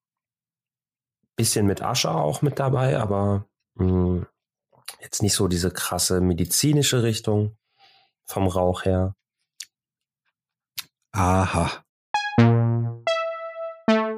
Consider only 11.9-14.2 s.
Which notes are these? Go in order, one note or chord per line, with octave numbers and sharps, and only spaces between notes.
G#5
A#2
E5
A3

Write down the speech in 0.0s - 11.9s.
Bisschen mit Asche auch mit dabei, aber mh, hm, jetzt nicht so diese krasse medizinische Richtung vom Rauch her. Aha.